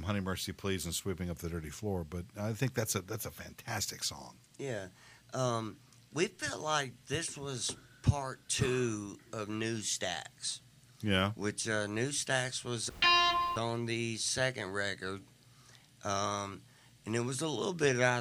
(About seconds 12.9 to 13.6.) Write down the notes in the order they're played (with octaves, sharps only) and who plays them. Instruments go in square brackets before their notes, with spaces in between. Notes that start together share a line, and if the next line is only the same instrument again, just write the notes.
[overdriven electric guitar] F4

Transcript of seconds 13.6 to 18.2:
on the second record, um, and it was a little bit out